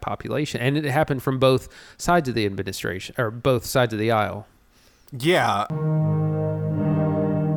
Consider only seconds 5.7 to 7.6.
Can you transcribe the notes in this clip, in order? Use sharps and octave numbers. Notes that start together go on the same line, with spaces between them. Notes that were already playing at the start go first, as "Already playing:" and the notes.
Already playing: D#3
G#2
G2 D#3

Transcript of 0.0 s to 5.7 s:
population, and it happened from both sides of the administration or both sides of the aisle. Yeah,